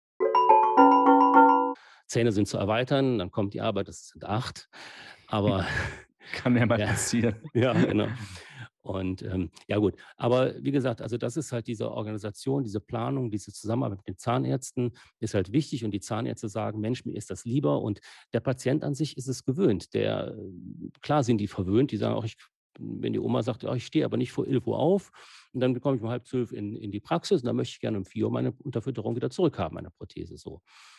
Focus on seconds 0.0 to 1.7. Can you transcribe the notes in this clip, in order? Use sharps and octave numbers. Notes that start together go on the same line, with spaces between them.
F#4 A4 C#5
B5
F#4 A4 C#5 A5
C#6
C#4 E4 B4 B5
B5
C#4 E4 B4 C#6
B5
C#4 E4 B4 C#6
B5